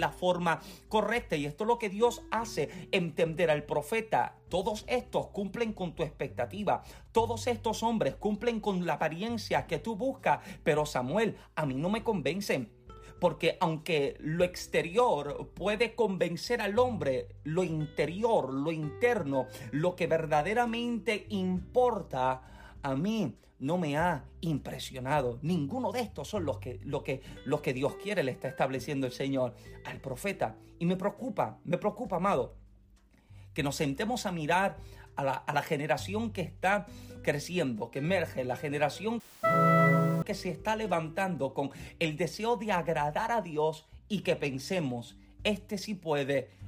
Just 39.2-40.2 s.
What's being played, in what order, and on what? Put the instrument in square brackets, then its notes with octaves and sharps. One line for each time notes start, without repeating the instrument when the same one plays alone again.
[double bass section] C#3 E3 [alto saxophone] E5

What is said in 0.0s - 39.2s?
la forma correcta. Y esto es lo que Dios hace entender al profeta. Todos estos cumplen con tu expectativa. Todos estos hombres cumplen con la apariencia que tú buscas. Pero Samuel, a mí no me convencen porque aunque lo exterior puede convencer al hombre, lo interior, lo interno, lo que verdaderamente importa, a mí no me ha impresionado. Ninguno de estos son los que, lo que, los que Dios quiere, le está estableciendo el Señor al profeta. Y me preocupa, me preocupa, amado, que nos sentemos a mirar a la, a la, generación que está creciendo, que emerge, la generación